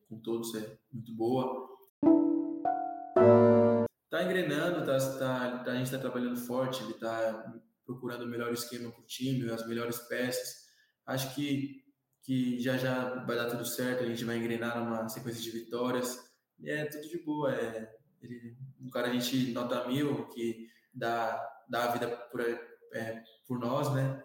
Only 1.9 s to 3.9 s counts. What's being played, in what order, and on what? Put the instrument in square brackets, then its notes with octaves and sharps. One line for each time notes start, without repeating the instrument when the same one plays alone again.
[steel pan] D4 E4
F5 F#5
[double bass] A2 A#3 [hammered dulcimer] D4 E4 D5 [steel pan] F#4 E5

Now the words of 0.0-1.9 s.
com todos é muito boa.